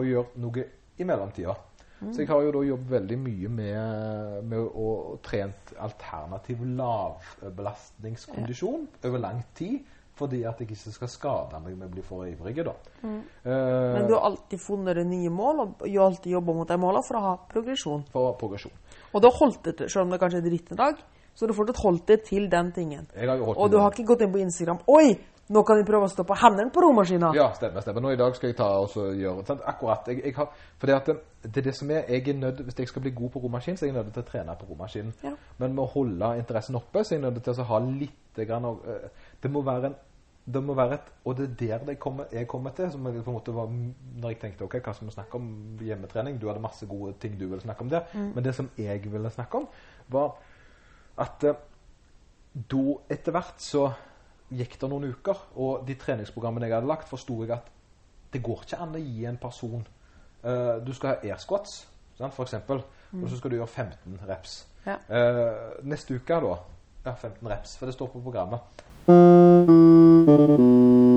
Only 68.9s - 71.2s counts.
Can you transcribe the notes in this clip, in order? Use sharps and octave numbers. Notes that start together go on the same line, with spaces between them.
F3
E3
D3
D3
D3
B2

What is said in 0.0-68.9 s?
gjøre noe i mellomtida. Så jeg har jo da jobbet veldig mye med, med å, å trent alternativ lavbelastningskondisjon over lang tid. Fordi at jeg ikke skal skade meg med å bli for ivrig, da. Uh, Men du har alltid funnet det nye mål, og du har alltid jobba mot de målene for å ha progresjon. for progresjon. Og du har holdt det selv om det kanskje er dritt en dag, så du har fortsatt holdt det til den tingen. Og du har ikke gått inn på Instagram Oi, nå kan vi prøve å stå på hendene på romaskina. Ja, stemmer. stemmer. Nå i dag skal jeg ta og gjøre sant? Akkurat. Jeg, jeg har, for det, at det, er det som er jeg er nødt, Hvis jeg skal bli god på romaskin, så er jeg nødt til å trene på romaskinen. Ja. Men med å holde interessen oppe, så er jeg nødt til å ha litt grann, eh, Det må være en det må være et, Og det er der det kommer, jeg kommer til. som jeg på en måte var, Når jeg tenkte ok, hva skal vi snakke om hjemmetrening? Du hadde masse gode ting du ville snakke om der. Men det som jeg ville snakke om, var at eh, da etter hvert så gikk det noen uker, og de treningsprogrammene jeg hadde lagt, forsto jeg at det går ikke an å gi en person uh, Du skal ha air squats, sant, for eksempel, og så skal du gjøre 15 reps. Ja. Uh, neste uke, da Ja, 15 reps, for det står på programmet.